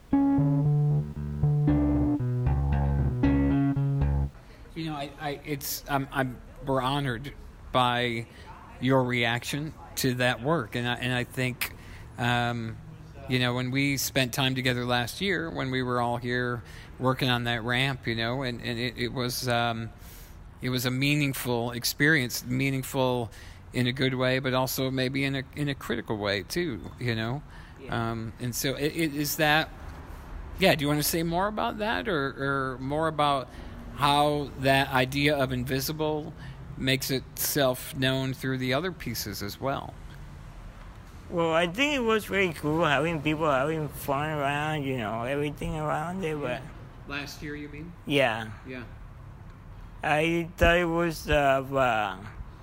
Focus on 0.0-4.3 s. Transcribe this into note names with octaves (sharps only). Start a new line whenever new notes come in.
D2 C#4
D3
D3
D2
D2
D3
C#2 D4
B2
B2
C#2
C#2
B2
C#2 C#4
C#3
C#3
C#2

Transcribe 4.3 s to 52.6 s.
You know, I, I it's I'm, I'm we're honored by your reaction to that work, and I and I think, um, you know, when we spent time together last year, when we were all here working on that ramp, you know, and and it, it was um, it was a meaningful experience, meaningful in a good way, but also maybe in a in a critical way too, you know. Um, and so, it, it, is that yeah, do you want to say more about that or, or more about how that idea of invisible makes itself known through the other pieces as well? Well, I think it was really cool having people having fun around, you know, everything around it. But Last year, you mean? yeah, Yeah. I thought it was of uh,